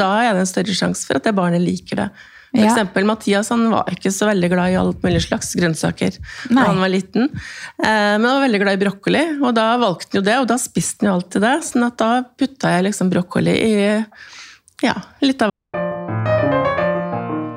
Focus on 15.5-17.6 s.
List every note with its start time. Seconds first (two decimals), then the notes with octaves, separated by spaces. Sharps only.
15.74 F3 D5
15.91 F3
16.08 A2
16.26 F2 D#5
16.38 C#3 D5
16.52 C5
16.61 F2 C#5
16.77 F3 D5
16.95 F3
17.12 A#2
17.29 D#3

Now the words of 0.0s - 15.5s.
da er det en større sjanse for at det barnet liker det. For Ja. eksempel Mathias han var ikke så veldig glad i alt mulig slags grønnsaker Nei. da han var liten. Eh, men han var veldig glad i brokkoli, og da valgte han jo det, og da spiste han jo alltid det. sånn at da putta jeg liksom brokkoli i ja, litt av